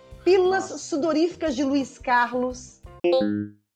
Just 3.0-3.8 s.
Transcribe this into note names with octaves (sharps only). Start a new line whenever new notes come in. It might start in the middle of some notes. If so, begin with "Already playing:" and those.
F3
C4
G#2